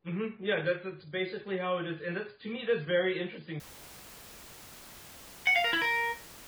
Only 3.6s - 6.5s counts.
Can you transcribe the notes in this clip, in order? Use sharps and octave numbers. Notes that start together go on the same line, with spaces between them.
F#5
F5
A#4
E4
A#4